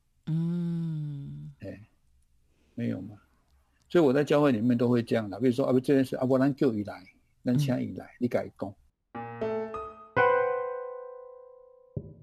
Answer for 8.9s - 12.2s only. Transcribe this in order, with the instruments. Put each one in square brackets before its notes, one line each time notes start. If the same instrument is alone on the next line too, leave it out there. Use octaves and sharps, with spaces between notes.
[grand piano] A#2
A3
D#6
[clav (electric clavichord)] B4 C5 F#5 G5